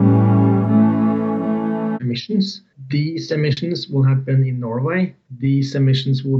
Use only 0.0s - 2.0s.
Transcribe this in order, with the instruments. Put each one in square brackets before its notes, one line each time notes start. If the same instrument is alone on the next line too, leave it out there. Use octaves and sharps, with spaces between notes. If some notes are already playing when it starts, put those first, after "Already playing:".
Already playing: [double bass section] A2 E3 G3 C#4
E3 A3 C#4
E3 A3 C#4